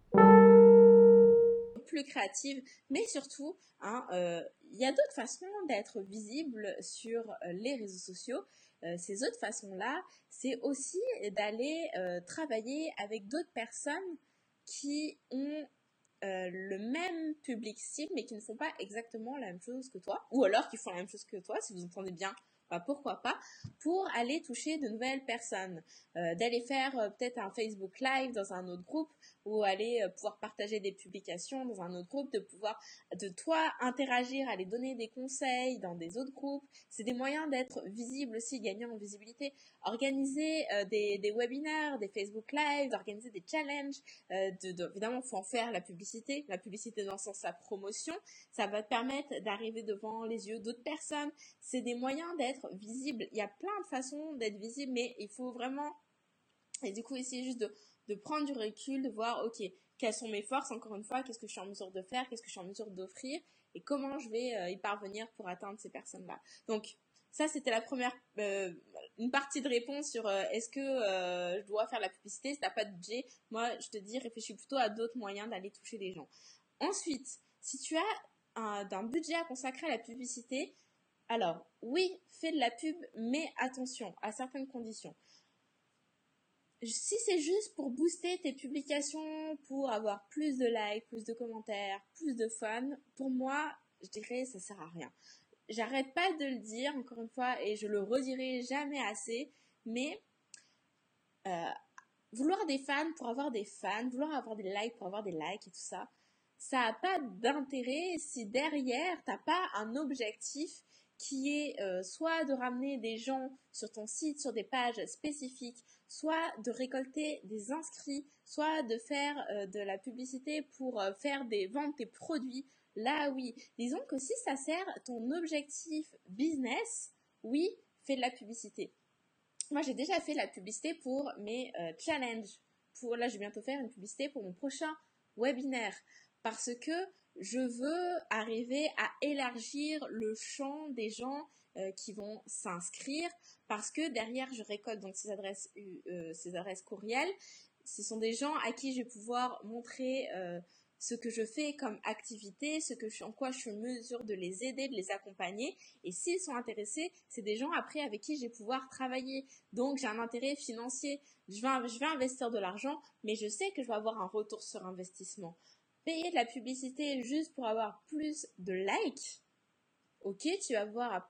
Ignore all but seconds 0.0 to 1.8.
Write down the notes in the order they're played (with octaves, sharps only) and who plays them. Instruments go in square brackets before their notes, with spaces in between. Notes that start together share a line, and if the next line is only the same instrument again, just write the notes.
[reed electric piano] G3 A4 [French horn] A#4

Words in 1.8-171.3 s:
plus créative, mais surtout, hein, il y a d'autres façons d'être visible sur les réseaux sociaux. Euh, ces autres façons-là, c'est aussi d'aller euh, travailler avec d'autres personnes qui ont euh, le même public cible mais qui ne font pas exactement la même chose que toi, ou alors qui font la même chose que toi, si vous entendez bien bah, pourquoi pas, pour aller toucher de nouvelles personnes, euh, d'aller faire euh, peut-être un Facebook Live dans un autre groupe ou aller euh, pouvoir partager des publications dans un autre groupe, de pouvoir de toi interagir, aller donner des conseils dans des autres groupes. C'est des moyens d'être visible aussi, gagnant en visibilité. Organiser des, des webinaires, des Facebook Live, d'organiser des challenges. de, de, évidemment, faut en faire la publicité. La publicité dans le sens la promotion, ça va te permettre d'arriver devant les yeux d'autres personnes. C'est des moyens d'être visible. Il y a plein de façons d'être visible, mais il faut vraiment, et du coup, essayer juste de, prendre du recul, de voir, ok, quelles sont mes forces, encore une fois, qu'est-ce que je suis en mesure de faire, qu'est-ce que je suis en mesure d'offrir, et comment je vais euh, y parvenir pour atteindre ces personnes-là. Donc, ça, c'était la première, euh, une partie de réponse sur euh, est-ce que je dois faire la publicité si t'as pas de budget. Moi, je te dis, réfléchis plutôt à d'autres moyens d'aller toucher les gens. Ensuite, si tu as un, un budget à consacrer à la publicité, alors, oui, fais de la pub, mais attention à certaines conditions. Si c'est juste pour booster tes publications, pour avoir plus de likes, plus de commentaires, plus de fans, pour moi, je dirais ça sert à rien. J'arrête pas de le dire encore une fois et je le redirai jamais assez, mais euh, vouloir des fans pour avoir des fans, vouloir avoir des likes pour avoir des likes et tout ça, ça n'a pas d'intérêt si derrière t'as pas un objectif qui est euh, soit de ramener des gens sur ton site sur des pages spécifiques, soit de récolter des inscrits, soit de faire euh, de la publicité pour euh, faire des ventes des produits. Là, oui. Disons que si ça sert ton objectif business, oui, fais de la publicité. Moi, j'ai déjà fait la publicité pour mes challenges. Pour là, je vais bientôt faire une publicité pour mon prochain webinaire parce que je veux arriver à élargir le champ des gens euh, qui vont s'inscrire parce que derrière je récolte donc ces adresses euh, ces adresses courriels ce sont des gens à qui je vais pouvoir montrer euh, ce que je fais comme activité, ce que je, en quoi je suis en mesure de les aider, de les accompagner. Et s'ils sont intéressés, c'est des gens après avec qui je vais pouvoir travailler. Donc j'ai un intérêt financier. Je vais, je vais investir de l'argent, mais je sais que je vais avoir un retour sur investissement payer de la publicité juste pour avoir plus de likes, ok, tu vas avoir